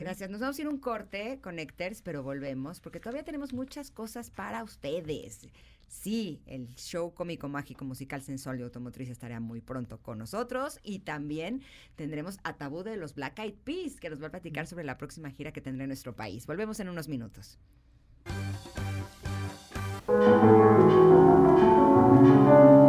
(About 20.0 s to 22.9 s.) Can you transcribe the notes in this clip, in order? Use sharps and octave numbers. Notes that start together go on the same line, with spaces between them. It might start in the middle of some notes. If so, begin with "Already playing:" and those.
G#3 B4
A2
A2 A4
G#3
E3 F#4
E3
C#2
C#2
E4
A3
C#4
B2
C#3
G#3
D4
C#3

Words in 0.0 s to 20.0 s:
Gracias. Nos vamos a ir un corte, Connectors, pero volvemos porque todavía tenemos muchas cosas para ustedes. Sí, el show cómico, mágico, musical, sensual y automotriz estará muy pronto con nosotros y también tendremos a Tabú de los Black Eyed Peas que nos va a platicar sobre la próxima gira que tendrá en nuestro país. Volvemos en unos minutos.